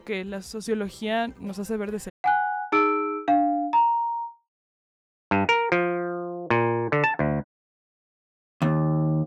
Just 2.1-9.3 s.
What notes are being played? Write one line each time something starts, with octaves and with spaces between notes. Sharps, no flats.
F#5 G#5 F#6
D#4 G#4 E6 D7
D4 F5
A#5
G2
A#4
F3
A#2
D3
A5
D2
D#2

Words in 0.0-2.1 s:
que la sociología nos hace ver desde